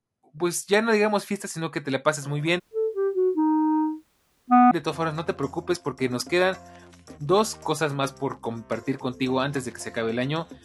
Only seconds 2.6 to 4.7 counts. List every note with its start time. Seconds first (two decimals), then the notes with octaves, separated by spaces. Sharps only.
2.74 A4
2.95 G4
3.15 F#4
3.37 D#4
4.50 B3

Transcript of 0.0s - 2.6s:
pues ya no digamos fiestas, sino que te la pases muy bien.